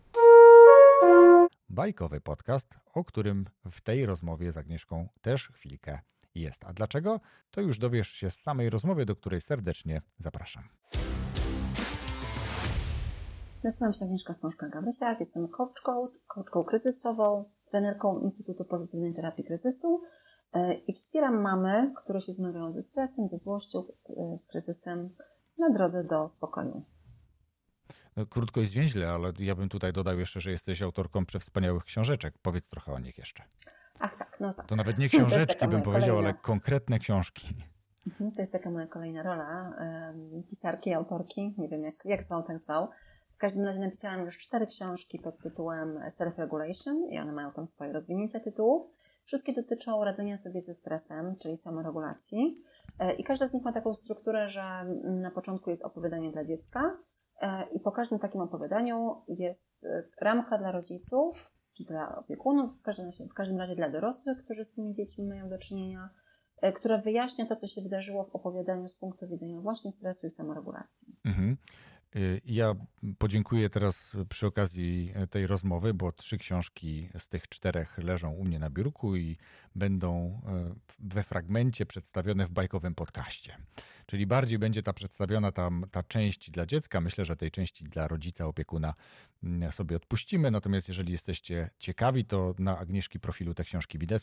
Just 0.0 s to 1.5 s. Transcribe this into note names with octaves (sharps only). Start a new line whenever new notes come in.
A#4
C#5
F4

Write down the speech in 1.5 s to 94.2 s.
bajkowy podcast, o którym w tej rozmowie z Agnieszką też chwilkę jest. A dlaczego? To już dowiesz się z samej rozmowy, do której serdecznie zapraszam. Nazywam się Agnieszka Stążka-Gawrysiak, jestem coachką, coachką kryzysową, trenerką Instytutu Pozytywnej Terapii Kryzysu i wspieram mamy, które się zmagają ze stresem, ze złością, e, z kryzysem na drodze do spokoju. No, krótko i zwięźle, ale ja bym tutaj dodał jeszcze, że jesteś autorką przewspaniałych książeczek. Powiedz trochę o nich jeszcze. Ach tak, no tak. To nawet nie książeczki bym powiedział, kolejna... ale konkretne książki. Mhm, to jest taka moja kolejna rola pisarki, autorki. Nie wiem, jak, jak zwał ten zwał. W każdym razie napisałam już cztery książki pod tytułem Self-Regulation i one mają tam swoje rozwinięcia tytułów. Wszystkie dotyczą radzenia sobie ze stresem, czyli samoregulacji. E, I każda z nich ma taką strukturę, że na początku jest opowiadanie dla dziecka e, i po każdym takim opowiadaniu jest e, ramka dla rodziców, czy dla opiekunów, w każdym, w każdym razie dla dorosłych, którzy z tymi dziećmi mają do czynienia, która wyjaśnia to, co się wydarzyło w opowiadaniu z punktu widzenia właśnie stresu i samoregulacji. Mhm. Y, ja podziękuję teraz przy okazji tej rozmowy, bo trzy książki z tych czterech leżą u mnie na biurku i będą y, we fragmencie przedstawione w bajkowym podcaście. Czyli bardziej będzie ta przedstawiona tam ta część dla dziecka. Myślę, że tej części dla rodzica, opiekuna mm, sobie odpuścimy. Natomiast jeżeli jesteście ciekawi, to na Agnieszki profilu te książki widać.